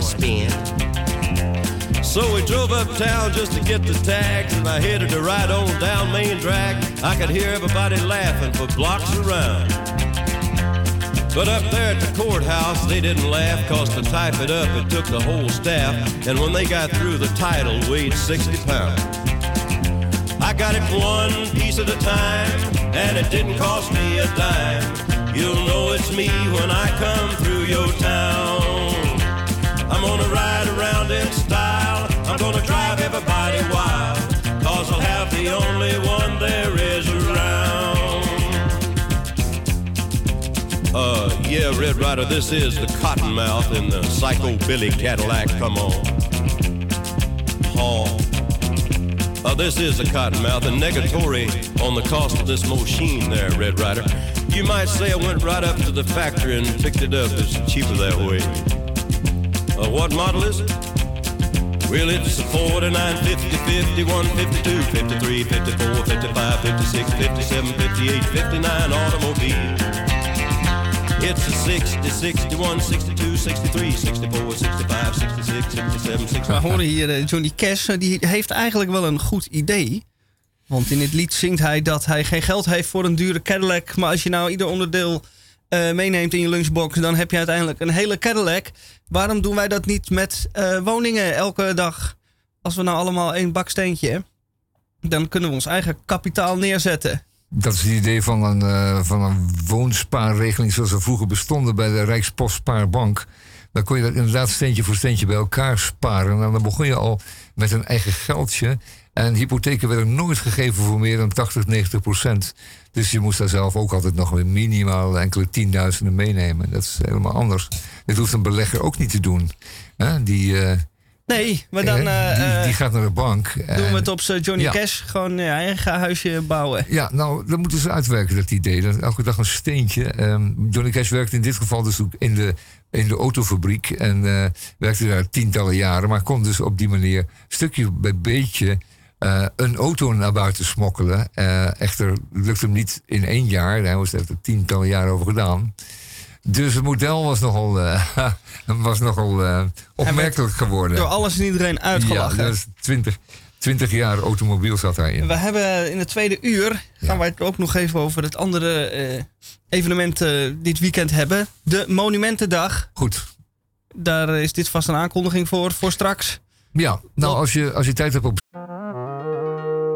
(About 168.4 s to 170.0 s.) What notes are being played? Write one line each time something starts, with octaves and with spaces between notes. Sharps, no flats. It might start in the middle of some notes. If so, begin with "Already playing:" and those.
F3 B3
F3
G#3
B2
C#3 D#4
D#3 A#4
C#3 G#4
D#3 F#4
A#4